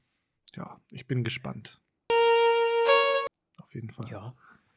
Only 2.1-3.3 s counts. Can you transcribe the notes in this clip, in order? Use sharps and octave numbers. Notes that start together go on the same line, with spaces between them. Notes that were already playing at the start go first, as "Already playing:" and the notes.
Already playing: A#4
C#5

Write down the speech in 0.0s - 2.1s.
ja, ich bin gespannt.